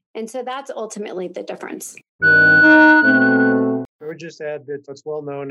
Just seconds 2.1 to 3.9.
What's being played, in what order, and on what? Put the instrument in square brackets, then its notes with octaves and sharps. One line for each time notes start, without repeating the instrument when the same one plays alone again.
[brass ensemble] C2 G2 D#3 [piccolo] F#6
[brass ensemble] D#4
B2 A3 C4